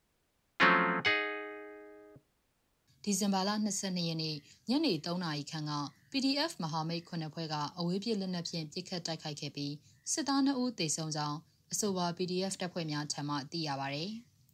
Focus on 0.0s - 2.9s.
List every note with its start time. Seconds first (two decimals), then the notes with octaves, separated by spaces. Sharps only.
0.60 F3 F#3 A3 C4 C#4 F4
1.05 D#4 G#4 F#5